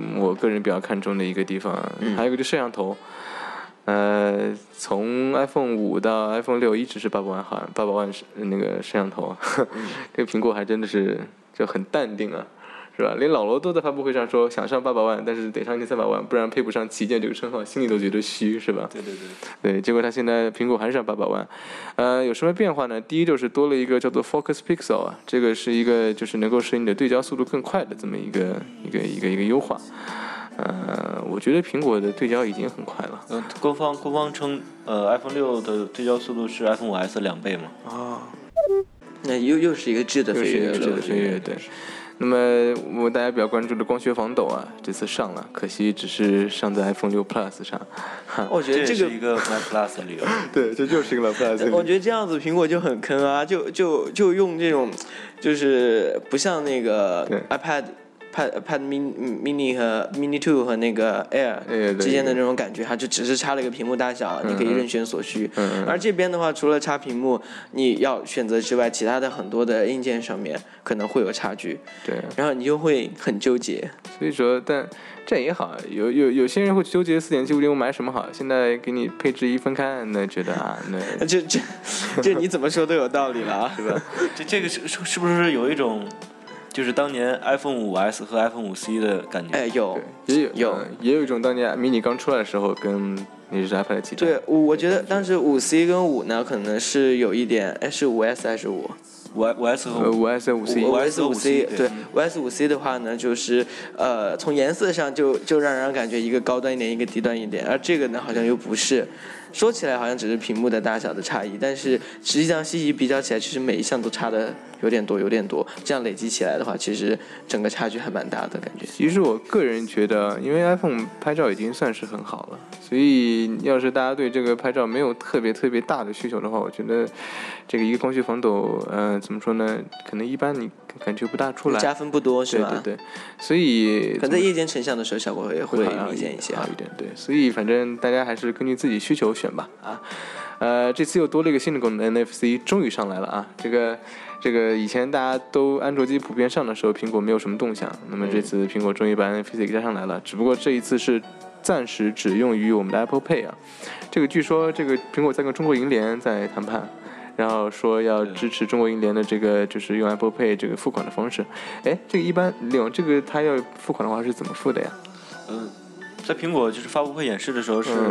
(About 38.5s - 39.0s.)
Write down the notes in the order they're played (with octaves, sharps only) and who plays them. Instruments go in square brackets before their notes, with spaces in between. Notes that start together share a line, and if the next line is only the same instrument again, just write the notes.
[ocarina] E5
D5
G4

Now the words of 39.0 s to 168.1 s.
那又又是一个质的飞跃，质的飞跃，对。那么 我大家比较关注的光学防抖啊，这次上了，可惜只是上在 iPhone 六 Plus 上。我觉得这个是一个 My Plus 的理由。对，这就是一个 My Plus。我觉得这样子苹果就很坑啊，就就就用这种，就是不像那个 iPad。Pad Pad Mini Mini 和 Mini Two 和那个 Air 之间的那种感觉，它就只是差了一个屏幕大小，你可以任选所需。而这边的话，除了差屏幕你要选择之外，其他的很多的硬件上面可能会有差距。对，然后你就会很纠结。所以说，但这也好，有有有些人会纠结四点七五零五买什么好。现在给你配置一分开，那觉得啊，那 这这这你怎么说都有道理了啊，是吧？这这个是是是不是有一种？就是当年 iPhone 五 S 和 iPhone 五 C 的感觉，哎，有，也有，有，也有一种当年 mini 刚出来的时候跟 那是 iPad 期待。对，我我觉得当时五 C 跟五呢，可能是有一点，哎，是五 S 还是五？五五 S 和五 S 五 C，五 S 五 C，对，五 S 五 C 的话呢，就是 呃，从颜色上就就让人感觉一个高端一点，一个低端一点，而这个呢，好像又不是。说起来好像只是屏幕的大小的差异，但是实际上细细比较起来，其实每一项都差的有点多，有点多。这样累积起来的话，其实整个差距还蛮大的感觉。其实我个人觉得，因为 iPhone 拍照已经算是很好了，所以要是大家对这个拍照没有特别特别大的需求的话，我觉得 这个一个光学防抖，嗯，怎么说呢？可能一般你感觉不大出来，加分不多是吧？对对对。所以可能在夜间成像的时候效果也会明显一些，好一点。对，所以反正大家还是根据自己需求。选吧啊，呃，这次又多了一个新的功能，NFC 终于上来了啊！这个这个以前大家都安卓机普遍上的时候，苹果没有什么动向。那么这次苹果终于把 NFC 给加上来了，只不过这一次是 暂时只用于我们的 Apple Pay 啊。这个据说这个苹果在跟中国银联在谈判，然后说要支持中国银联的这个就是用 Apple Pay 这个付款的方式。哎，这个一般领这个他要付款的话是怎么付的呀？嗯。在苹果就是发布会演示的时候，是